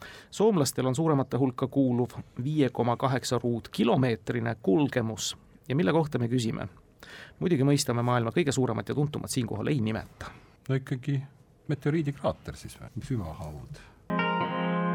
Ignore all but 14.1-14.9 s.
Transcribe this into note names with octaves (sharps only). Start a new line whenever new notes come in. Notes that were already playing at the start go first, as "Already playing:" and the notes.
Already playing: F3 G#3 C4
A#4
F3 G#3 C4